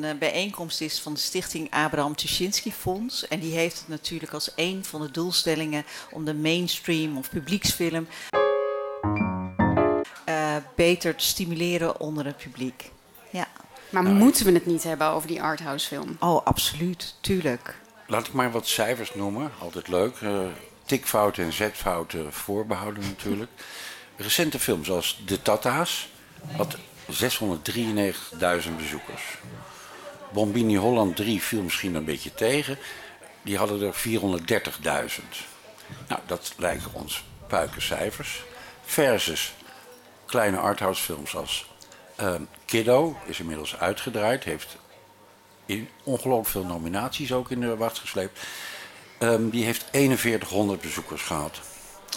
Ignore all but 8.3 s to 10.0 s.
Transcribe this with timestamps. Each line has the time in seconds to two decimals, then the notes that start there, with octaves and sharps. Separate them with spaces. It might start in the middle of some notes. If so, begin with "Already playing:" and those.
8.33 G#4 C5 C#5 C6 D6
9.03 G#2
9.16 F#2 D7
9.59 F1 F2 G#2 A#5 A6
9.77 D4 F4 G#4 D5 E5